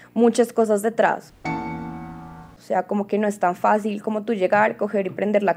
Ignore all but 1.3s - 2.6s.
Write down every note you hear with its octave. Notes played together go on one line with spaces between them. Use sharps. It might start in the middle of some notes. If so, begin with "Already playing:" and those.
E2 A#3 C#4 F#5 A5 C#7